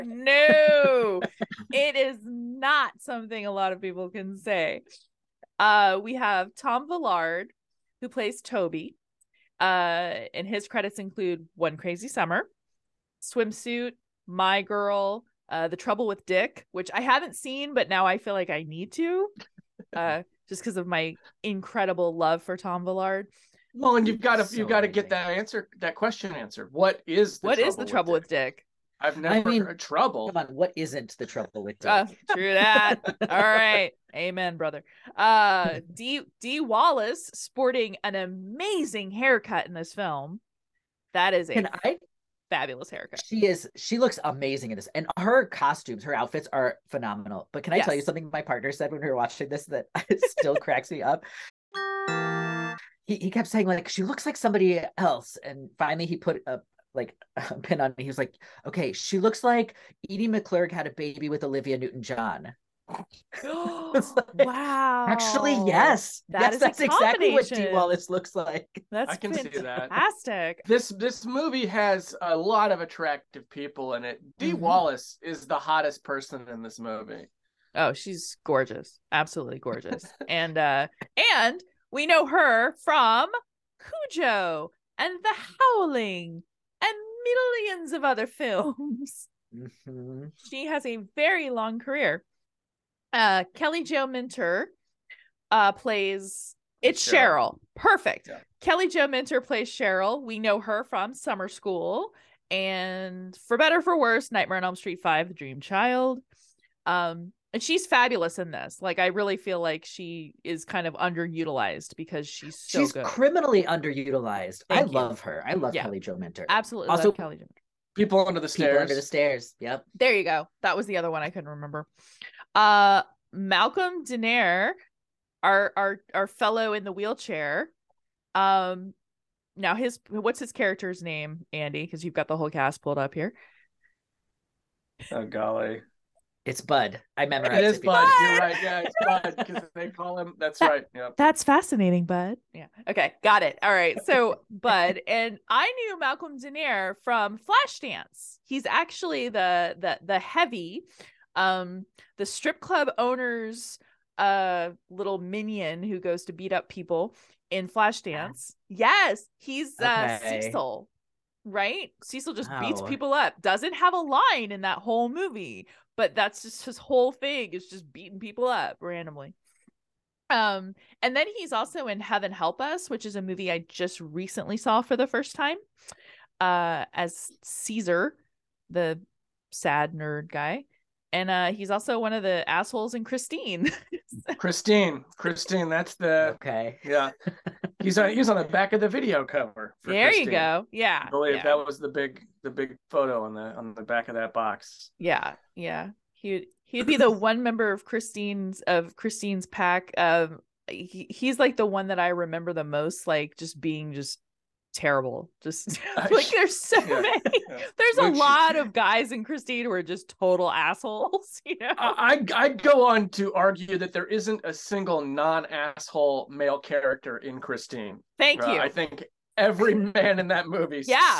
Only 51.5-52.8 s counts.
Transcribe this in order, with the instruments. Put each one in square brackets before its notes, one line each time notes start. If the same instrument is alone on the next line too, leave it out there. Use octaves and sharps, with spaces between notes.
[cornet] G4 [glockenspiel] D6 G6 A#6
[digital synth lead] E3 [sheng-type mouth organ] A#3 A5 [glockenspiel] F6 B6 E7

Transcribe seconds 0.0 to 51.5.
No, it is not something a lot of people can say. Uh, we have Tom Villard, who plays Toby. Uh, and his credits include One Crazy Summer, Swimsuit, My Girl, uh, The Trouble with Dick, which I haven't seen, but now I feel like I need to, uh, just because of my incredible love for Tom Villard. Well, and you've got to So you've got to get that answer, that question answered. What is the What is trouble the trouble with Dick? Dick? I've never mean, heard trouble. Come on, what isn't the trouble with Uh, Dick? true that. All right. Amen, brother. Uh D Dee Wallace sporting an amazing haircut in this film. That is a Can I fabulous haircut. She is. She looks amazing in this, and her costumes, her outfits are phenomenal. But can I tell you something my partner said when we were watching this that still cracks me up?